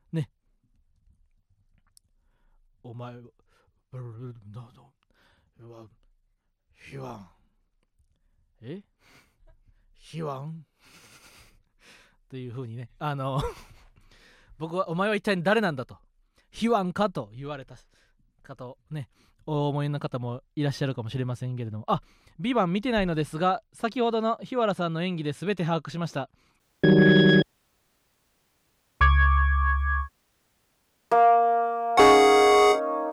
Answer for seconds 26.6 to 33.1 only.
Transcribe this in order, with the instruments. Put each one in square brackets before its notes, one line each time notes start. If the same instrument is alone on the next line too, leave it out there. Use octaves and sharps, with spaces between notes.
[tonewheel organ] D#3 F#3 G3 G#6
[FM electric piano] C#2 C#6 D6 G#6
[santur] A#3
[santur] C#4 D#4 [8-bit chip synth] G#4 F#5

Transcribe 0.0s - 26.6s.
ね。お前はなどはヒワン。え？ヒワン？というふうにねあの僕はお前は一体誰なんだと。ヒワンかと言われた方をねお思いの方もいらっしゃるかもしれませんけれども。あビバン見てないのですが先ほどの日原さんの演技で全て把握しました。